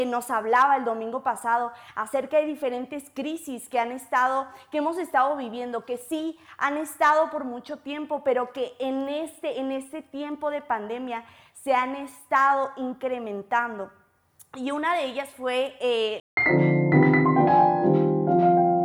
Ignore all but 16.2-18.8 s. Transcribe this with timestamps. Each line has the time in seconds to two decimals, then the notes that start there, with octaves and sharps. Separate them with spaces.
16.37 C7
16.46 D3 F3 C4 D#4 B6
16.92 C3 D#3 B3 F4 B6
17.03 B6
17.14 B6
17.26 C6
17.36 F3 B3 D4 F4 G5
17.47 G#5
17.58 G5
17.82 D#3 G3 C4 F4
18.27 F3 C4 F4 F5
18.42 F5
18.57 G5